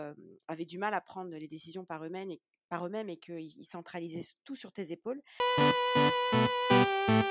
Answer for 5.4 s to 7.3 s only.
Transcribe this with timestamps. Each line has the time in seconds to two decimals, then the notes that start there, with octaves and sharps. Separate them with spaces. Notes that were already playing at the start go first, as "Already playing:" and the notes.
Already playing: B4
5.58 D3 B3
5.95 D3 B3
6.32 B2 A3
6.70 B2 G3 B3 G4
7.08 A2 A3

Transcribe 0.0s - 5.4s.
avait du mal à prendre les décisions par eux-mêmes et, par eux-mêmes et qu'ils centralisaient tout sur tes épaules.